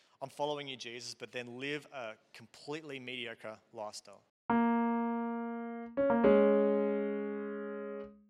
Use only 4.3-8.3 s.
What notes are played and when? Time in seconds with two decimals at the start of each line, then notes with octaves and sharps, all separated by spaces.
4.50 A#3
5.97 C#4
6.10 A#3
6.24 G#3 C#4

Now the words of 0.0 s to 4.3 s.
I'm following you, Jesus, but then live a completely mediocre lifestyle.